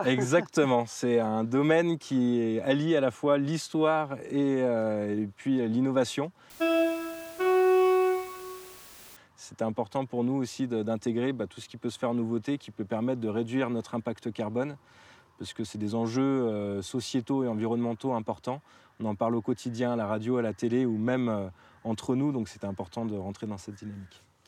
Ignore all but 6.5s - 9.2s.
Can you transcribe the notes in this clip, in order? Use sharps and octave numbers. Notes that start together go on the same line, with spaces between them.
E4
F#4